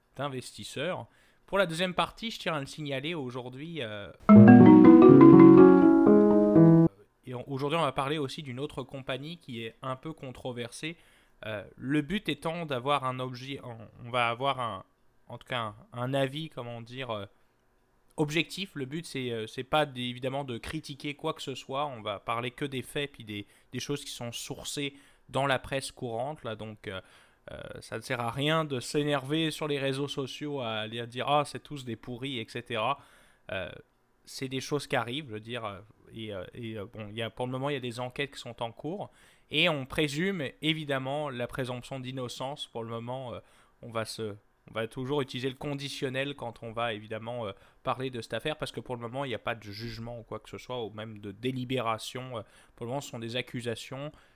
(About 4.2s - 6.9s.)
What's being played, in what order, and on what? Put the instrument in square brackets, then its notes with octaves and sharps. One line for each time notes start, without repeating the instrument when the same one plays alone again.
[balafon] G#3
[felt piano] A#2
[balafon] B3
[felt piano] F#3
[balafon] D#4
[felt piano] B3 [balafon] E4
[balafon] F#4
[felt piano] C#3
[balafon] E4
[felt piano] F#3
[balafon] E4
[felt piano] C#4 [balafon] F#4
[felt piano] E4
G#3
D#4
E3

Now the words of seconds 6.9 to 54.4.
et aujourd'hui, on va parler aussi d'une autre compagnie qui est un peu controversée. Euh, le but étant d'avoir un objet, on va avoir un, en tout cas un, avis, comment dire, euh, objectif. Le but, c'est euh, c'est pas évidemment de critiquer quoi que ce soit. On va parler que des faits puis des, choses qui sont sourcées dans la presse courante. Là, donc, ça ne sert à rien de s'énerver sur les réseaux sociaux à, à dire ah c'est tous des pourris, etc c'est des choses qui arrivent, je veux dire, euh, et, euh, et euh, bon, y a, pour le moment, il y a des enquêtes qui sont en cours, et on présume évidemment la présomption d'innocence. Pour le moment, on va se, on va toujours utiliser le conditionnel quand on va évidemment parler de cette affaire, parce que pour le moment, il n'y a pas de jugement ou quoi que ce soit, ou même de délibération. pour le moment, ce sont des accusations